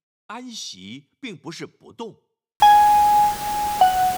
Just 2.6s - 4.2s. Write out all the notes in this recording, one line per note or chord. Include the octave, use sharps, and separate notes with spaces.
G#5
F#5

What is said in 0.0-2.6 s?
安息并不是不动，